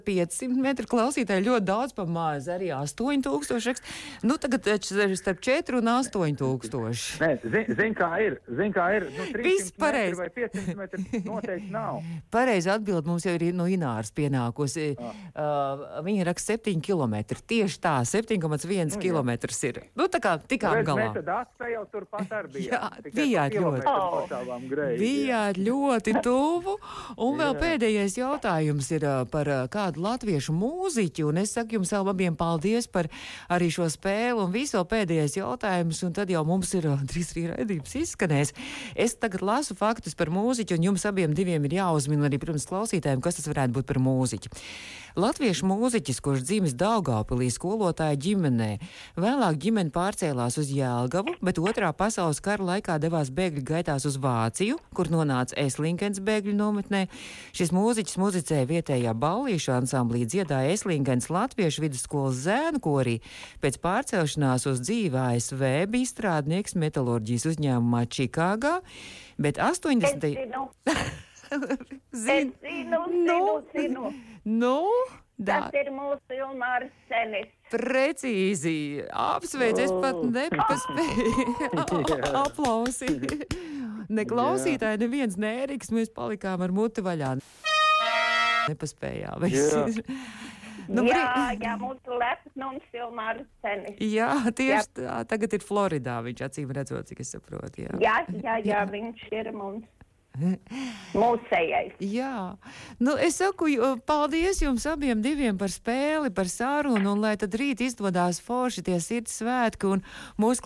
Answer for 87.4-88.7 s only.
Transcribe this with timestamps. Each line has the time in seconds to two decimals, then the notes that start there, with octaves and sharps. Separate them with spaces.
87.65 D#5
88.01 A#3 E5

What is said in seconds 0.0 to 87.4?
500 metru klausītāji ļoti daudz, pa maz arī 8000 raksta. Nu, tagad starp 4 un 8000. Nē, zin, zin kā ir, zin kā ir. Nu, Viss pareizi. Vai 500 metri noteikti nav. Pareizi atbild mums jau ir no Ināras pienākusi. Ah. Uh, viņa raksta 7 km. Tieši tā, 7,1 nu, km ir. Nu, tā kā tikām galā. Mēs tad atspēj jau turpat arī bijām. Jā, bijāt ļoti. Oh. Bijāt ļoti tuvu. Un vēl pēdējais jautājums ir par kādu latviešu mūziķu, un es saku jums abiem paldies par arī šo spēli, un visu pēdējais jautājums, un tad jau mums ir drīz arī raidījums izskanēs. Es tagad lasu faktus par mūziķu, un jums abiem diviem ir jāuzmina arī, protams, klausītājiem, kas tas varētu būt par mūziķi. Latviešu mūziķis, kurš dzimis Daugāpilī skolotāja ģimenē, vēlāk ģimene pārcēlās uz Jēlgavu, bet otrā pasaules kara laikā devās bēgļu gaitās uz Vāciju, kur nonāca Eslinkens bēgļu nometnē. Šis mūziķis muzicēja vietējā ballīšu ansamblī, dziedāja Eslinkens Latviešu vidusskolas zēnu korī. Pēc pārcelšanās uz dzīvi ASV bija strādnieks metalurģijas uzņēmumā Čikāgā, bet 80. zinu, zinu, nu, zinu. Nu, da. Tas ir mūsu Ilmārs Senis. Precīzi. Apsveic, es pat oh. nepaspēju aplausīt. Ne klausītāji, neviens nēriks, mēs palikām ar muti vaļā,